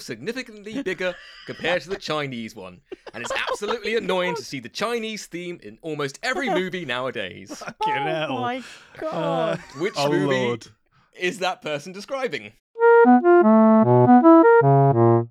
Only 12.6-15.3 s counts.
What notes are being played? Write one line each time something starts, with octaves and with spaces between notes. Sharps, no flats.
A#4
B3
F4
A3
B2
B3
E4
A#4
C#3
A#2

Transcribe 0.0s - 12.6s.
significantly bigger compared to the Chinese one. And it's absolutely annoying to see the Chinese theme in almost every movie nowadays. Fucking oh hell. Oh my uh, god! Which oh, movie Lord. is that person describing?